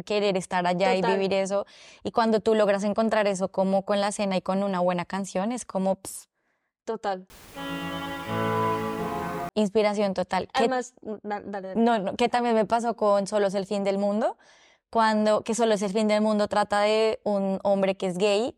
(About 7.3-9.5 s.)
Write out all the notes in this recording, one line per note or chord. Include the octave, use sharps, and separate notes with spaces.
F2 E3 C#4
A2 E3 C#4
E2 C#3 F3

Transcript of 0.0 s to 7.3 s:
querer estar allá y vivir eso. Y cuando tú logras encontrar eso como con la cena y con una buena canción, es como ps, Total.